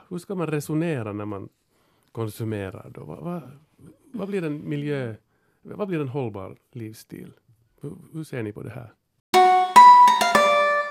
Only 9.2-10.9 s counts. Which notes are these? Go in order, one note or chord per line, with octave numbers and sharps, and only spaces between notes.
F#4
B5
A#5
F5
D5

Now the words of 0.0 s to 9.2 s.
Hur ska man resonera när man konsumerar? Då? Vad, vad, vad blir en miljö, vad blir en hållbar livsstil? Hur, hur ser ni på det här?